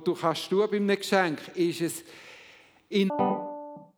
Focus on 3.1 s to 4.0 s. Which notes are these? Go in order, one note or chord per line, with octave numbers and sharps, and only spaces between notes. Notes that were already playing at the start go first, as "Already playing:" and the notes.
Already playing: D4
G3 B3